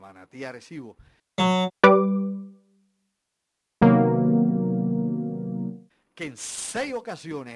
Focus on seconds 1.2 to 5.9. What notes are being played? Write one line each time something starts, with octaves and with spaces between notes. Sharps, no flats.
F#3
G3 B4 D6
C3 D#3 F#3 A#3 B3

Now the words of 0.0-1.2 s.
Manatí a Arecibo,